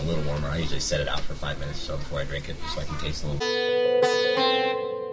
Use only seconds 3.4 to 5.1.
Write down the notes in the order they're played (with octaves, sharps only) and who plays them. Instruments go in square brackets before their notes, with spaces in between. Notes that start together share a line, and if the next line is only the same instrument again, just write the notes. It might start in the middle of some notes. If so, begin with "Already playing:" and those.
Already playing: [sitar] B3 [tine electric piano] A4
[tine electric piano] B4
C5
B4
[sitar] B3 [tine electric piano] A4
[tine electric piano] B4
C5
[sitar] C4 [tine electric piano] B4
[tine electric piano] A4